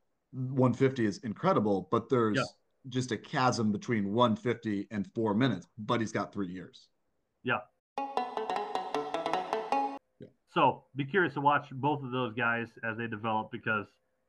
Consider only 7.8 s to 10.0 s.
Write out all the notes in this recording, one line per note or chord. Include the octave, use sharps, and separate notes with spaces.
C#4
B3
A3
F#3
G#3
F#3
D3
E3
E3
F#3
A3
C#4